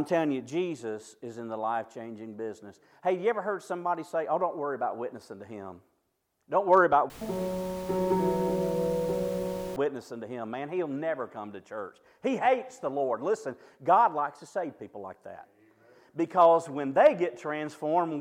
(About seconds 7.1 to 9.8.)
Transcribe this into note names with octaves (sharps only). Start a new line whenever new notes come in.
A3
F#3
F#3
F#3
E3
F#3
E3
E3
F#3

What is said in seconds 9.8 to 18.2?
witnessing to him, man. He'll never come to church. He hates the Lord. Listen, God likes to save people like that. Because when they get transformed,